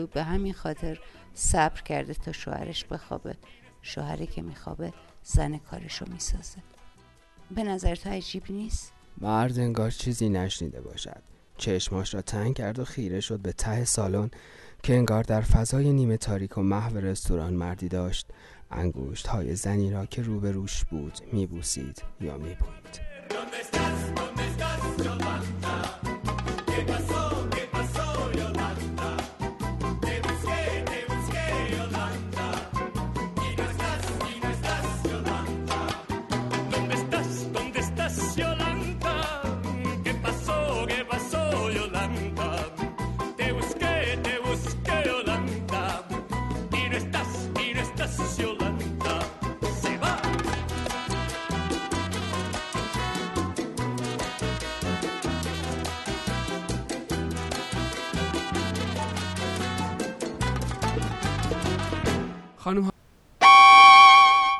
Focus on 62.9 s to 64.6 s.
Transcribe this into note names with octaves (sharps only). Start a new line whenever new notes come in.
G5 C#6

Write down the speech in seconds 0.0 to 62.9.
و به همین خاطر صبر کرده تا شوهرش بخوابه. شوهری که میخوابه زن کارشو می‌سازه. به نظر تو عجیب نیست؟ مرد انگار چیزی نشنیده باشد. چشماش را تنگ کرد و خیره شد به ته سالن که انگار در فضای نیمه تاریک و محو رستوران مردی داشت. انگوشت های زنی را که روبروش بود میبوسید یا میبوید خانم